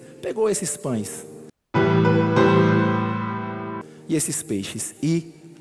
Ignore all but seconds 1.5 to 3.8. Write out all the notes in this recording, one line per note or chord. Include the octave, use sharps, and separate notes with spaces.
A2 E3 G3 B4
B4
A2 E3 G3 C5